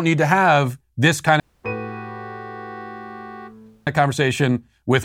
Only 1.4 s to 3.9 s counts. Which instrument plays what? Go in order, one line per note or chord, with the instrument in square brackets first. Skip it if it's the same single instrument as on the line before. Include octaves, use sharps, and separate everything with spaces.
[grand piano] A2 B4 D#7 [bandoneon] F#4 G4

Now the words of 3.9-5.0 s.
of conversation with